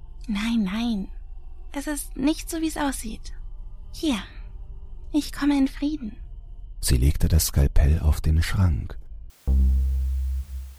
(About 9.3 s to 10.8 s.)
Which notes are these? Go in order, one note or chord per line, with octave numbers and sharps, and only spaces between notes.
C2